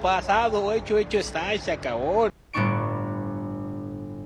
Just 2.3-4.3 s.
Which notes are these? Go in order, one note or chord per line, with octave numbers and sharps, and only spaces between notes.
G1 A2 B3 D4 C#6 D7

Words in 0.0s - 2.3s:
pasado, hecho, hecho está y se acabó,